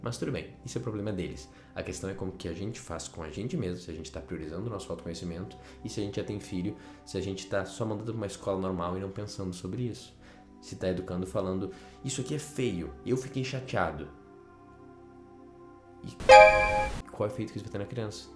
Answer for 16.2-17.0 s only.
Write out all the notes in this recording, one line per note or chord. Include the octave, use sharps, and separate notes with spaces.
C5 D#5 G#5 D7